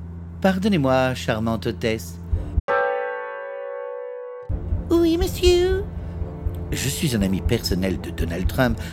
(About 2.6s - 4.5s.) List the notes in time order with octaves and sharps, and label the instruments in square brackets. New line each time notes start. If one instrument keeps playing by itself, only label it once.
[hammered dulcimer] G4 A4 [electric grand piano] B4 C#5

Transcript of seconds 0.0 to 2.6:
Pardonnez-moi, charmante hôtesse.